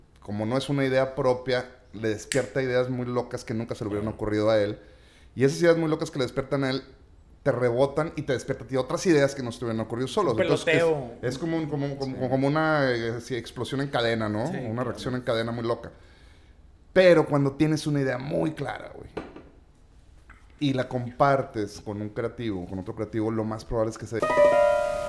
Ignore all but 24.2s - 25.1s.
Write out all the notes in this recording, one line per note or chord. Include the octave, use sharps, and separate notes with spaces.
D#5
B5
D5
D#5
F5